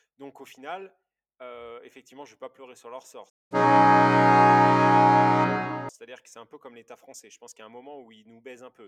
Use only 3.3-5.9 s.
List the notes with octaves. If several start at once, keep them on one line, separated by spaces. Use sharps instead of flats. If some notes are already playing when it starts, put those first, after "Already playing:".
B2 F#3 C#4 D#4 G#4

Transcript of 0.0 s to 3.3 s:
Donc au final, euh, effectivement, je ne vais pas pleurer sur leur sort.